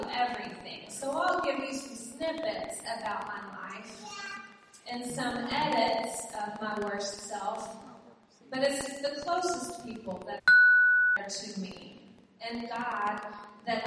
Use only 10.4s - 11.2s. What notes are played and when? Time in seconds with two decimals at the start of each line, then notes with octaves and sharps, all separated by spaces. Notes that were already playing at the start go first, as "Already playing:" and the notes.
10.48 F#6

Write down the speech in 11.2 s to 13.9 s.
are to me and God that